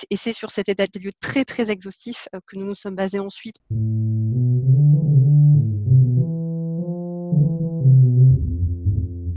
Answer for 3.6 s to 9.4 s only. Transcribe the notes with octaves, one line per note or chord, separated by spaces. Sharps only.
A2
B2
C3
D3
E3
D3
C3
D3
A2
G#2
C3
B2
E3
F3
D3
E3
E3
C3
B2
C3
F2
E2
F2
F2
G#2
F2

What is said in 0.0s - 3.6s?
c'est sur cet état des lieux très très exhaustif que nous nous sommes basés ensuite